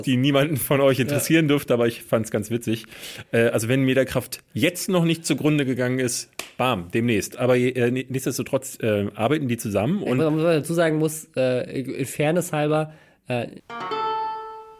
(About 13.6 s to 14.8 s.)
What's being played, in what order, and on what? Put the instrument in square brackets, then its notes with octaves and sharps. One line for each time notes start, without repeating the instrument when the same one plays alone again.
[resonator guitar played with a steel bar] A#3
F#3
A4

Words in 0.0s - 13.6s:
die niemanden von euch interessieren dürfte, aber ich fand es ganz witzig. Äh, also wenn Mediakraft jetzt noch nicht zugrunde gegangen ist, bam, demnächst. Aber äh, nichtsdestotrotz äh, arbeiten die zusammen und was man dazu sagen muss, äh, in Fairness halber, äh,